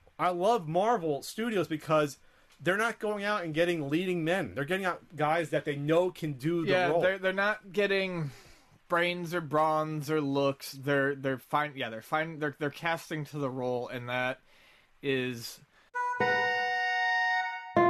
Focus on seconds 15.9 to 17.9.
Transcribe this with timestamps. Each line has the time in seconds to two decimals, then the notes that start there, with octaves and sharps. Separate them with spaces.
15.95 B4
16.20 B4 F#5 A#5
17.76 F4